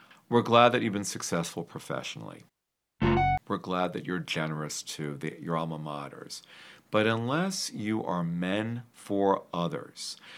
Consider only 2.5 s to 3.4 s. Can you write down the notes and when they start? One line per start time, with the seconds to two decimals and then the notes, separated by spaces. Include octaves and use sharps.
3.02 F#1 C#3 A3 F4 F#4
3.17 F#5